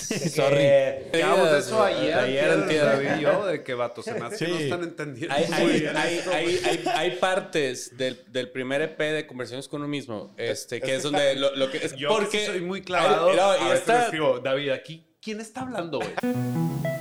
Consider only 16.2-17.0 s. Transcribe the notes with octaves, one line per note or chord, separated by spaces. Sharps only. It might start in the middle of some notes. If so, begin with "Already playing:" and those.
B3
B2
E3
C#2
E5